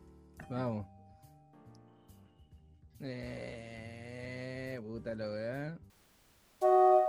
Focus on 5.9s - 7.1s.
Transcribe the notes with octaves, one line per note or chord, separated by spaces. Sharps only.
F#4 D#5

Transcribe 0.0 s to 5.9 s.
Vamos. Eh, puta weá.